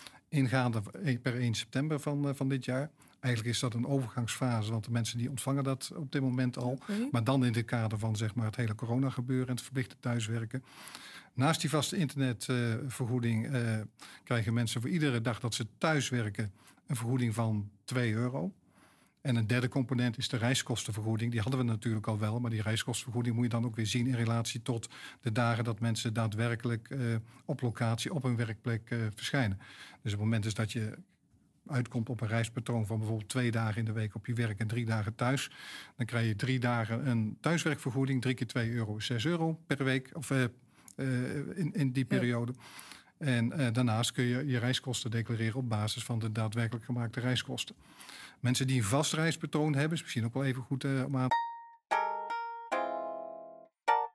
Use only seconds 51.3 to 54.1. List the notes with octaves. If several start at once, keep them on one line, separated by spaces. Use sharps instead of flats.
A#5
G#3 G4 A4 A#4
A#4
E3 G#3 C4 F4
A#4 D5 F#5 A5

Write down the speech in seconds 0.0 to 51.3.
Ingaande per 1 september van, uh, van dit jaar. Eigenlijk is dat een overgangsfase, want de mensen die ontvangen dat op dit moment al. Okay. Maar dan in het kader van zeg maar, het hele corona gebeuren en het verplichte thuiswerken. Naast die vaste internetvergoeding krijgen mensen voor iedere dag dat ze thuiswerken een vergoeding van 2 euro. En een derde component is de reiskostenvergoeding. Die hadden we natuurlijk al wel, maar die reiskostenvergoeding moet je dan ook weer zien in relatie tot de dagen dat mensen daadwerkelijk uh, op locatie op een werkplek uh, verschijnen. Dus op het moment is dat je uitkomt op een reispatroon van bijvoorbeeld twee dagen in de week op je werk en drie dagen thuis, dan krijg je drie dagen een thuiswerkvergoeding, drie keer 2 euro, 6 euro per week of uh, in, in die periode. Ja. En daarnaast kun je je reiskosten declareren op basis van de daadwerkelijk gemaakte reiskosten. Mensen die een vast reispatroon hebben, is misschien ook wel even goed uh, om aan